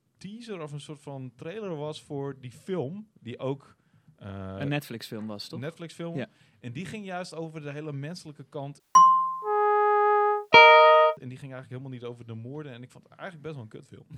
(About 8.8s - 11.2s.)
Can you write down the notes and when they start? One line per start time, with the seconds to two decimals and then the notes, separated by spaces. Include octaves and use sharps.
8.95 C6
9.45 G#4
10.54 A#4 D#5